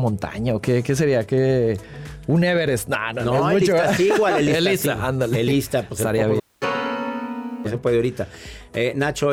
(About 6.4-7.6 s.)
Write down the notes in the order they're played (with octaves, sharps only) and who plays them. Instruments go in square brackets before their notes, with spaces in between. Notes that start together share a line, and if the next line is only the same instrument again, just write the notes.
[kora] A#3 B3 C#4 A4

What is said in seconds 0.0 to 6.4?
montaña o qué, qué sería que un Everest. No, no, No, es el mucho. lista sí, igual, el lista, sí. ándale. El lista, pues estaría tampoco